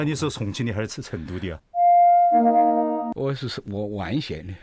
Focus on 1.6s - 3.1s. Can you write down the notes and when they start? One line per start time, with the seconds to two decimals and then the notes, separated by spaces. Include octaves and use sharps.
1.75 F5
2.33 A#3 D#4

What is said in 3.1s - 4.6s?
我是我皖县的。